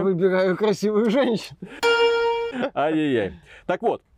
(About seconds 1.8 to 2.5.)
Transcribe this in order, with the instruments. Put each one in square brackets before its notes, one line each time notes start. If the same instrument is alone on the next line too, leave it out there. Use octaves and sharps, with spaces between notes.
[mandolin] A#4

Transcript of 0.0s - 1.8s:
выбираю красивую женщину.